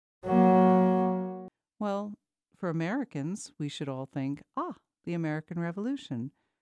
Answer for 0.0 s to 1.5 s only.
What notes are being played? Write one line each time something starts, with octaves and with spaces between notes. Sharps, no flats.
F#3 A#3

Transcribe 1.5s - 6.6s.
Well, for Americans, we should all think, ah, the American Revolution.